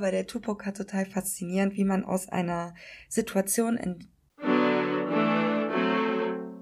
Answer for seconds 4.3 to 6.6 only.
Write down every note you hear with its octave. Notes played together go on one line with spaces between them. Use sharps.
D3 F#3 B3 D4
E3 A3 D4
F#3 A3 C4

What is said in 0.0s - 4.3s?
bei der Tupoka total faszinierend, wie man aus einer Situation, in